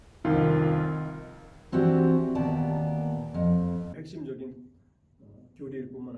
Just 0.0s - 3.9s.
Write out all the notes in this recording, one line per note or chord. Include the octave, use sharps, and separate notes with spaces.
C2 F2 D#3 F4
E3 C4 D4 F#4 G4
D#2 A#2 B3 D5 A5
F2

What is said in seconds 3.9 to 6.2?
핵심적인 어, 교리일 뿐만